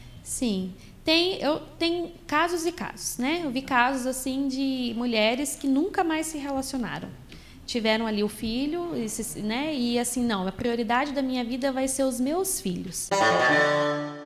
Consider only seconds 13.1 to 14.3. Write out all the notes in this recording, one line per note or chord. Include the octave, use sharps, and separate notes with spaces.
G3
A2
F2
B2
D3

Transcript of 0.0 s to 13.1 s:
Sim. Tem, eu tenho casos e casos, né? Eu vi casos assim de mulheres que nunca mais se relacionaram. Tiveram ali o filho, né? E assim, não, a prioridade da minha vida vai ser os meus filhos.